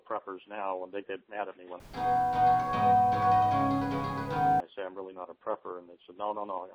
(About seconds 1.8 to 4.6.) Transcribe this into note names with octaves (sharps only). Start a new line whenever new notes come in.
B2 B3 D#4 G#4
B2 B3 D#4 F#4
G#4
C#5
G#2 G#3 B3 D#4 D#5
G#2 G#3 B3 D#4 C#5
B4
D#5
D#5
C#3 G#3 C#4 C#5
G#4
B4
C#3 G#3 C#4
G#4
B4
D#3 B3 D#4